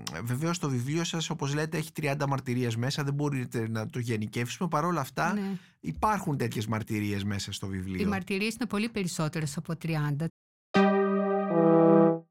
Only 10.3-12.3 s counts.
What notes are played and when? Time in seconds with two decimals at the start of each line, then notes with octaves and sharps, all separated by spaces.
10.74 G3 G4 D#5
11.51 E3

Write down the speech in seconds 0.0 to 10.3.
Βεβαίως το βιβλίο σας όπως λέτε έχει 30 μαρτυρίες μέσα δεν μπορείτε να το γενικεύσουμε παρόλα αυτά Ναι. υπάρχουν τέτοιες μαρτυρίες μέσα στο βιβλίο Οι μαρτυρίες είναι πολύ περισσότερες από 30.